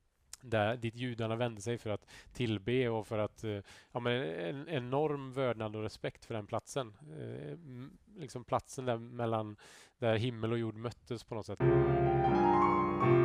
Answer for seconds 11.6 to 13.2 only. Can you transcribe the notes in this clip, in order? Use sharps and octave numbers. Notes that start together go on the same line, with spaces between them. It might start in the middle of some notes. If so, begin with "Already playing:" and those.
Already playing: C#2 C3 F3
F5
G5
G2 F3 G5
G#5
A#5
C6
C#6
C6
C3 F3 C#6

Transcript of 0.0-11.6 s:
där, dit judarna vände sig för att tillbe och för att... Eh, ja, men en enorm vördnad och respekt för den platsen. Eh, liksom platsen där, mellan, där himmel och jord möttes på något sätt.